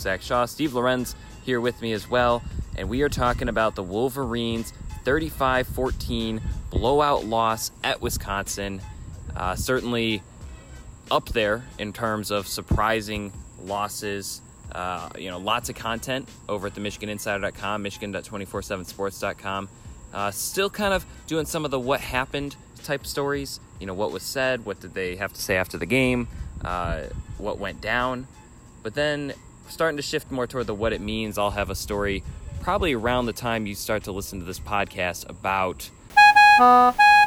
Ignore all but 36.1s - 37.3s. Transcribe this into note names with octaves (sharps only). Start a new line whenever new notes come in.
G#5
G#5
B3
G#5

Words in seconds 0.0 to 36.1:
Zach Shaw. Steve Lorenz here with me as well, and we are talking about the Wolverines' 35 14 blowout loss at Wisconsin. Uh, certainly up there in terms of surprising losses. Uh, you know, lots of content over at the MichiganInsider.com, Michigan.247sports.com. Uh, still kind of doing some of the what happened type stories. You know, what was said, what did they have to say after the game, uh, what went down. But then starting to shift more toward the what it means. I'll have a story probably around the time you start to listen to this podcast about